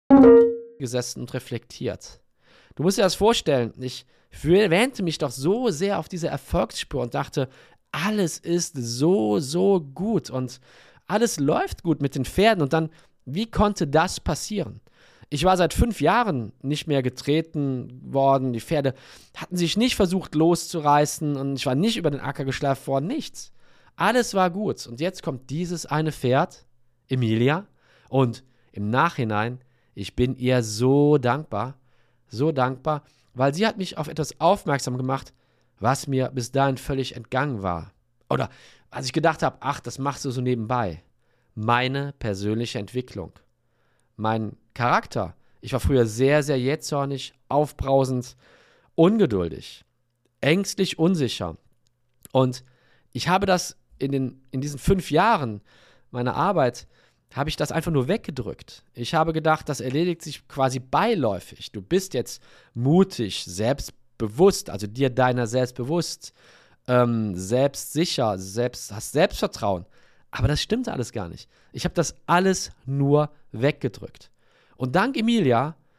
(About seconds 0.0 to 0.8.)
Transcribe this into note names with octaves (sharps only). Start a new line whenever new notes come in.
C#4
C4
A#4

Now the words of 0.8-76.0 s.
gesessen und reflektiert. Du musst dir das vorstellen, ich wähnte mich doch so sehr auf diese Erfolgsspur und dachte, alles ist so, so gut und alles läuft gut mit den Pferden. Und dann, wie konnte das passieren? Ich war seit fünf Jahren nicht mehr getreten worden. Die Pferde hatten sich nicht versucht loszureißen und ich war nicht über den Acker geschleift worden. Nichts. Alles war gut. Und jetzt kommt dieses eine Pferd, Emilia. Und im Nachhinein, ich bin ihr so dankbar, so dankbar, weil sie hat mich auf etwas aufmerksam gemacht, was mir bis dahin völlig entgangen war. Oder als ich gedacht habe, ach, das machst du so nebenbei. Meine persönliche Entwicklung. Mein Charakter. Ich war früher sehr, sehr jähzornig, aufbrausend, ungeduldig, ängstlich, unsicher. Und ich habe das in, den, in diesen fünf Jahren meiner Arbeit, habe ich das einfach nur weggedrückt. Ich habe gedacht, das erledigt sich quasi beiläufig. Du bist jetzt mutig, selbstbewusst, also dir deiner selbst bewusst, ähm, selbstsicher, selbst, hast Selbstvertrauen. Aber das stimmte alles gar nicht. Ich habe das alles nur weggedrückt. Und dank Emilia,